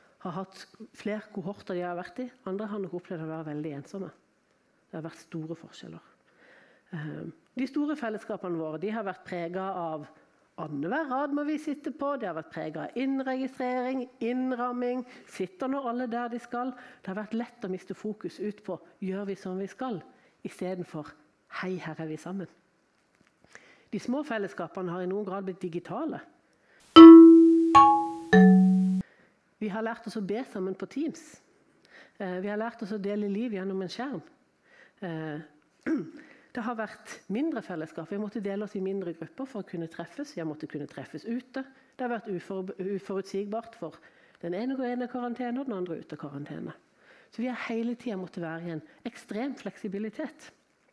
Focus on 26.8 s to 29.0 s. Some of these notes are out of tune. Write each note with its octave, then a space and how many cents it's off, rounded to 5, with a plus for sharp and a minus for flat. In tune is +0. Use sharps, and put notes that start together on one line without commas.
E4 +0 C#6 -20
G#5 +5 C#6 +0
F#3 +20 A4 -20